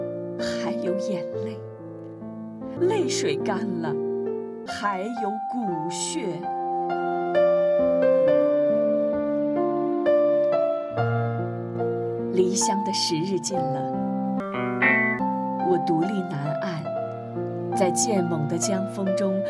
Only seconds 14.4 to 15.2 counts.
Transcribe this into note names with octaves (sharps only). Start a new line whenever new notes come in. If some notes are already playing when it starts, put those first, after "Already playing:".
Already playing: G3
B2
A3 C4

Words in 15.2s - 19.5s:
我独立南岸，在渐猛的江风中